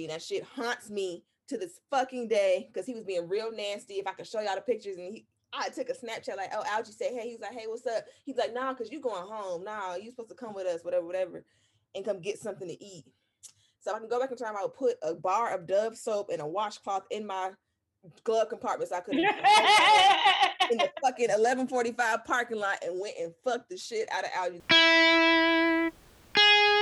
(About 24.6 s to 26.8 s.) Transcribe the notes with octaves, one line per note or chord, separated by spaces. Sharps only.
E4
G#4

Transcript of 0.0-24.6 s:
And that shit haunts me to this fucking day because he was being real nasty. If I could show y'all the pictures, and he I took a Snapchat like, oh, Algee said, hey, he's like, hey, what's up? He's like, nah, cause you going home. Nah, you supposed to come with us, whatever, whatever, and come get something to eat. So I can go back in time. I would put a bar of Dove soap and a washcloth in my glove compartment so I could in the fucking 1145 parking lot and went and fucked the shit out of Algee